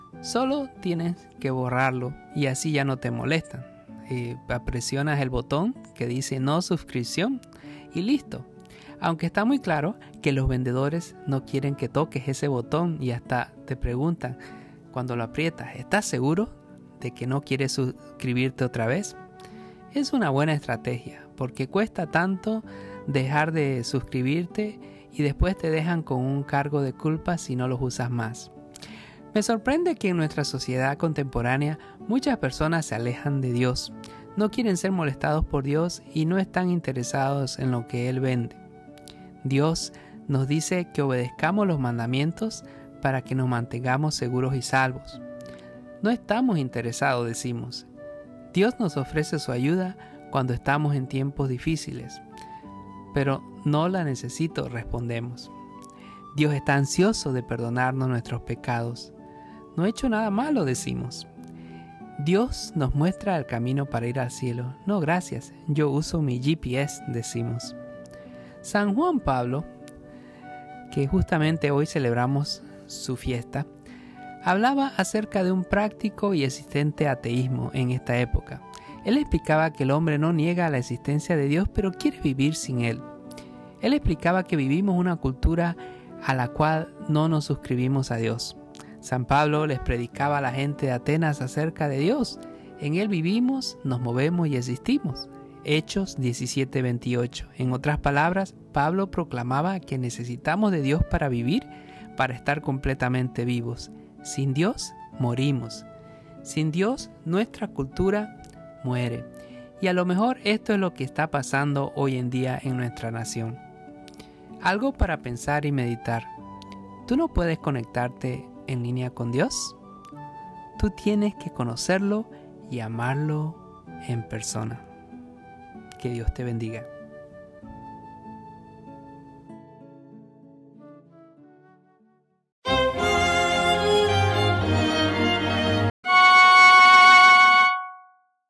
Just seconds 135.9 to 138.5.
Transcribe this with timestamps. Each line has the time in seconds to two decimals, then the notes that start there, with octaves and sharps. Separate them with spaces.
136.08 F#5 C#6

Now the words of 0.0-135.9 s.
solo tienes que borrarlo y así ya no te molestan. Eh, presionas el botón que dice no suscripción y listo. Aunque está muy claro que los vendedores no quieren que toques ese botón y hasta te preguntan cuando lo aprietas, ¿estás seguro de que no quieres suscribirte otra vez? Es una buena estrategia porque cuesta tanto dejar de suscribirte y después te dejan con un cargo de culpa si no los usas más. Me sorprende que en nuestra sociedad contemporánea muchas personas se alejan de Dios, no quieren ser molestados por Dios y no están interesados en lo que Él vende. Dios nos dice que obedezcamos los mandamientos para que nos mantengamos seguros y salvos. No estamos interesados, decimos. Dios nos ofrece su ayuda cuando estamos en tiempos difíciles pero no la necesito, respondemos. Dios está ansioso de perdonarnos nuestros pecados. No he hecho nada malo, decimos. Dios nos muestra el camino para ir al cielo. No, gracias, yo uso mi GPS, decimos. San Juan Pablo, que justamente hoy celebramos su fiesta, hablaba acerca de un práctico y existente ateísmo en esta época. Él explicaba que el hombre no niega la existencia de Dios, pero quiere vivir sin Él. Él explicaba que vivimos una cultura a la cual no nos suscribimos a Dios. San Pablo les predicaba a la gente de Atenas acerca de Dios. En Él vivimos, nos movemos y existimos. Hechos 17:28. En otras palabras, Pablo proclamaba que necesitamos de Dios para vivir, para estar completamente vivos. Sin Dios, morimos. Sin Dios, nuestra cultura muere. Y a lo mejor esto es lo que está pasando hoy en día en nuestra nación. Algo para pensar y meditar. Tú no puedes conectarte en línea con Dios. Tú tienes que conocerlo y amarlo en persona. Que Dios te bendiga.